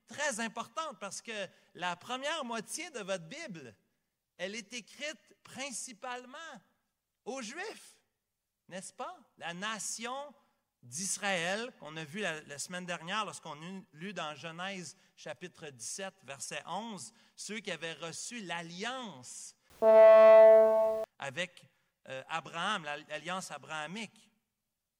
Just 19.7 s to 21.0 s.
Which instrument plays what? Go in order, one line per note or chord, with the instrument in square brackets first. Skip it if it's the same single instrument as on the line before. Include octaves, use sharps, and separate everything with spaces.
[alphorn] A3